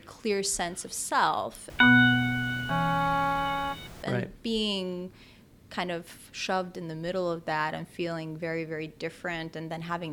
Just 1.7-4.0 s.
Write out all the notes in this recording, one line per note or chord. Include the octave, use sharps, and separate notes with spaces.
B2 B3 F#5
E3 C#4